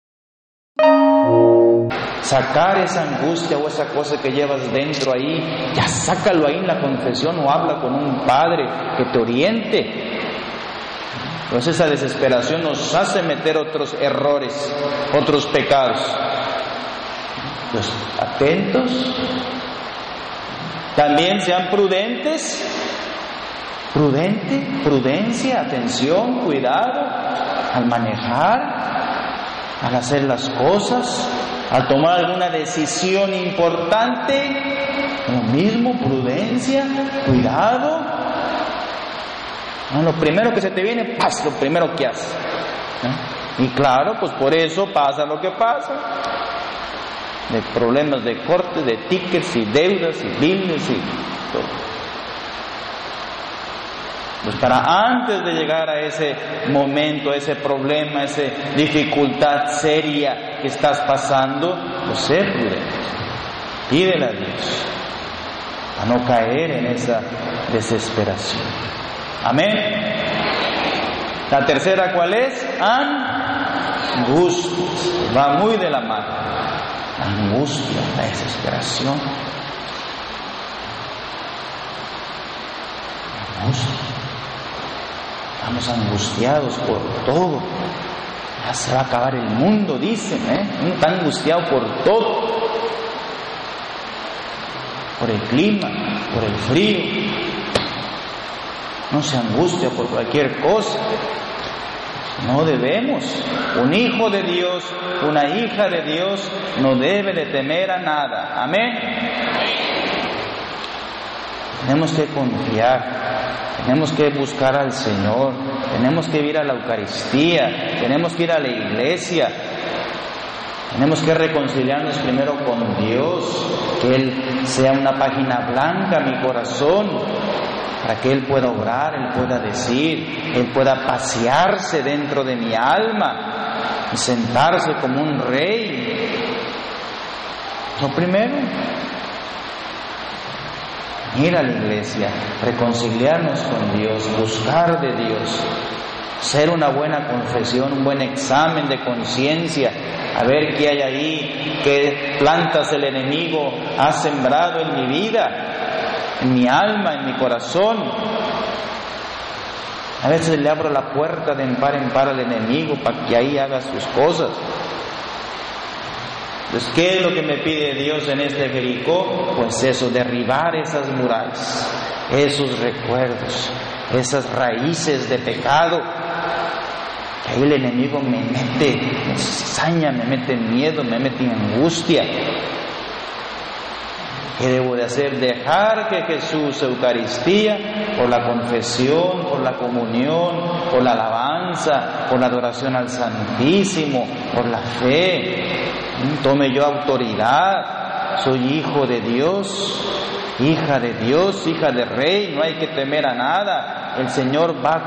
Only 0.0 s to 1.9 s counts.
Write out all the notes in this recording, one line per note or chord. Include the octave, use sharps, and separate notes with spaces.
C#4 D#5 A#5
A#2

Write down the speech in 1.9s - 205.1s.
sacar esa angustia o esa cosa que llevas dentro ahí, ya sácalo ahí en la confesión o habla con un padre que te oriente. Entonces esa desesperación nos hace meter otros errores, otros pecados. Pues atentos, también sean prudentes Prudente, prudencia, atención, cuidado al manejar, al hacer las cosas, al tomar alguna decisión importante, lo mismo, prudencia, cuidado. lo primero que se te viene, pasa lo primero que haces. Y claro, pues por eso pasa lo que pasa. De problemas de corte, de tickets y deudas y billes y todo. Pues para antes de llegar a ese momento, ese problema, esa dificultad seria que estás pasando, pues sé prudente. Pídele a Dios a no caer en esa desesperación. Amén. La tercera, ¿cuál es? Angustia. Va muy de la mano. Angustia, la desesperación. Angustia. Estamos angustiados por todo. Ya se va a acabar el mundo, dicen, ¿eh? Uno está angustiado por todo. Por el clima, por el frío. No se angustia por cualquier cosa. No debemos. Un hijo de Dios, una hija de Dios, no debe de temer a nada. Amén. Tenemos que confiar tenemos que buscar al Señor, tenemos que ir a la Eucaristía, tenemos que ir a la iglesia, tenemos que reconciliarnos primero con Dios, que Él sea una página blanca mi corazón, para que Él pueda obrar, Él pueda decir, Él pueda pasearse dentro de mi alma y sentarse como un rey. Lo primero, ir a la iglesia, reconciliarnos con Dios, buscar de Dios, hacer una buena confesión, un buen examen de conciencia, a ver qué hay ahí, qué plantas el enemigo ha sembrado en mi vida, en mi alma, en mi corazón. A veces le abro la puerta de par en par al enemigo para que ahí haga sus cosas. Entonces, ¿qué es lo que me pide Dios en este Jericó? Pues eso, derribar esas murallas, esos recuerdos, esas raíces de pecado. Que ahí el enemigo me mete, me saña, me mete miedo, me mete angustia. ¿Qué debo de hacer? Dejar que Jesús, Eucaristía, por la confesión, por la comunión, por la alabanza, por la adoración al Santísimo, por la fe, tome yo autoridad, soy hijo de Dios, hija de Dios, hija de rey, no hay que temer a nada, el Señor va